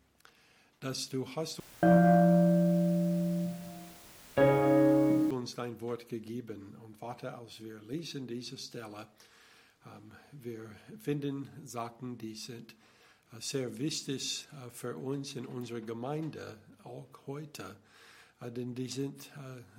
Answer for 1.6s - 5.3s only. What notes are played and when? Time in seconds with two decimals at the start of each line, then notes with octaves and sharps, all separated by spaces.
1.83 F3 E4 D5 F5 G6
4.38 C#3 D#4 C#5